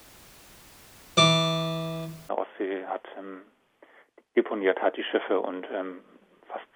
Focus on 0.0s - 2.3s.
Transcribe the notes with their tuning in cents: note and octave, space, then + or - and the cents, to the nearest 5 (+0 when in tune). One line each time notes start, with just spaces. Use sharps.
E3 -20 D6 +0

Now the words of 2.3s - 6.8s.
der Ostsee hat ähm, deponiert hat, die Schiffe und ähm, fast,